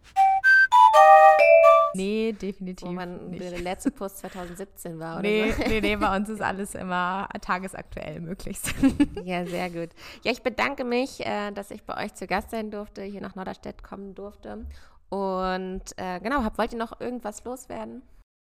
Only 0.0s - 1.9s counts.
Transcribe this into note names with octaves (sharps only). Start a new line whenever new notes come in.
G5
G6
A5 B5
D#5 G5 D6
D5 E5
D6